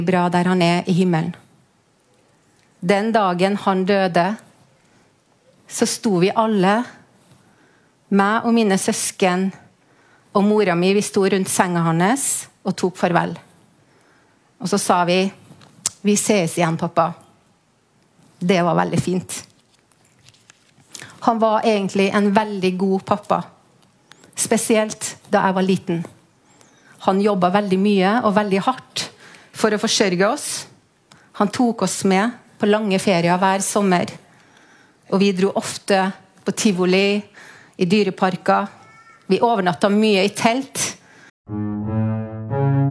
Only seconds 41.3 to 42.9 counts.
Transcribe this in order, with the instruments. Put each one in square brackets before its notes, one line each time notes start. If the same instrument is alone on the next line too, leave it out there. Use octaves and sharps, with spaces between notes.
[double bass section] G#2
A2
C#3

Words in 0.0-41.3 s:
bra der han er i himmelen. Den dagen han døde, så sto vi alle, meg og mine søsken og mora mi, vi sto rundt senga hans og tok farvel. Og så sa vi 'Vi ses igjen, pappa'. Det var veldig fint. Han var egentlig en veldig god pappa. Spesielt da jeg var liten. Han jobba veldig mye og veldig hardt for å forsørge oss. Han tok oss med på lange ferier hver sommer. Og vi dro ofte på tivoli, i dyreparker. Vi overnatta mye i telt.